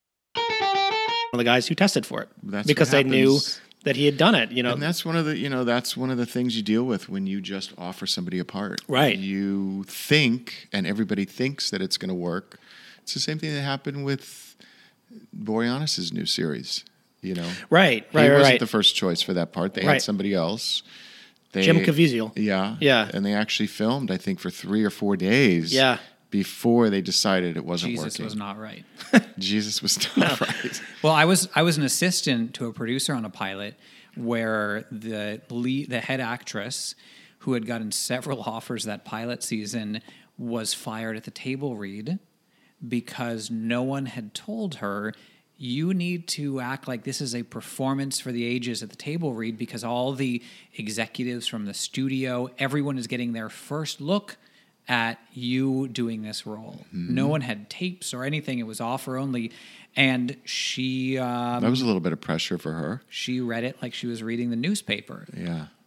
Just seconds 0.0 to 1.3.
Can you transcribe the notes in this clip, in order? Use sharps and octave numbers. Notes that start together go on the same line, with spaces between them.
A#4
A4
G4
G4
A4
A#4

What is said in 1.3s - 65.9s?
of the guys who tested for it That's because they knew that he had done it. You know, And that's one of the you know that's one of the things you deal with when you just offer somebody a part. Right. You think, and everybody thinks that it's going to work. It's the same thing that happened with Boreanaz's new series. You know, right, right, he right, wasn't right. the first choice for that part. They Right. had somebody else. They, Jim Caviezel. Yeah, Yeah. and they actually filmed. I think for three or four days. Yeah. Before they decided it wasn't Jesus working. Jesus was not right. Jesus was not right. Well, I was I was an assistant to a producer on a pilot where the lead, the head actress who had gotten several offers that pilot season was fired at the table read because no one had told her you need to act like this is a performance for the ages at the table read because all the executives from the studio everyone is getting their first look at you doing this role no one had tapes or anything it was offer only and she um, That was a little bit of pressure for her. she read it like she was reading the newspaper Yeah.